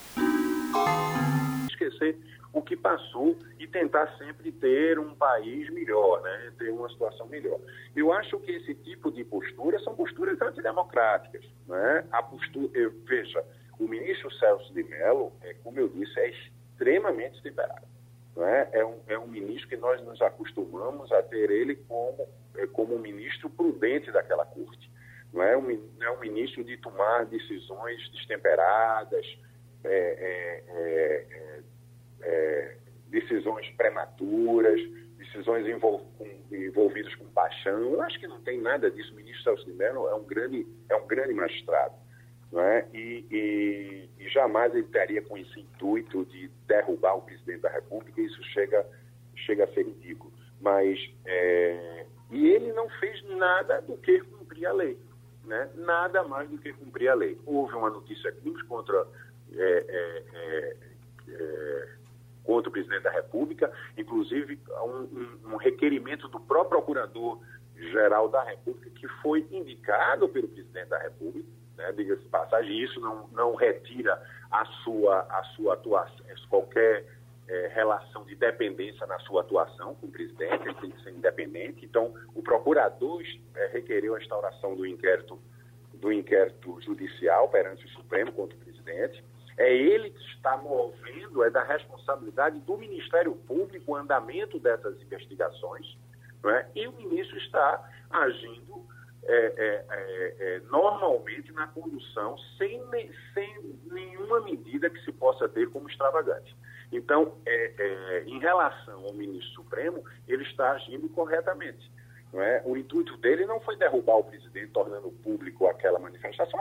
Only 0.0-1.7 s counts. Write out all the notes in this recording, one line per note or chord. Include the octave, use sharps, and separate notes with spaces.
B3 D4 D#4 F#4
G#4 F5 G5 B5 C6 D6
D#3 A5 D#6 A6 C7
D3 B3 C4